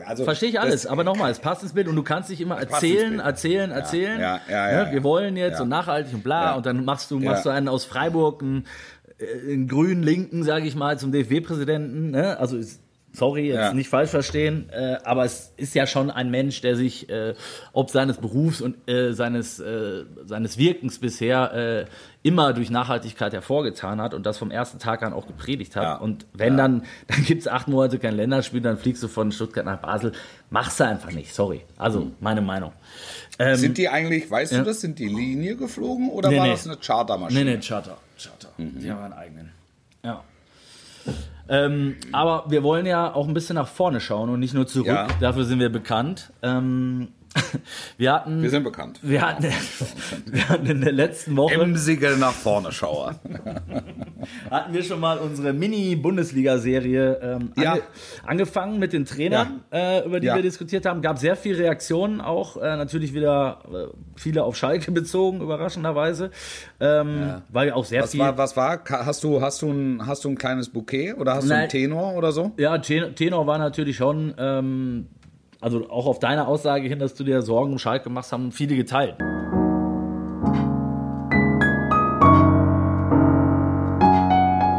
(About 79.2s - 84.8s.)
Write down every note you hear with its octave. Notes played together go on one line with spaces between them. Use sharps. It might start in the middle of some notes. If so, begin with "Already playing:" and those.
Already playing: D#2 D#3 F#3 G#6
D#2 D#3 F#3
D#2 C#3 G#3
D#2 C#3 G#3 B6
G#6
D#6
F#1 F#2 D#3 C#6
F#1 F#2 D#3
F#2 F#3 G#5
F#5
G#5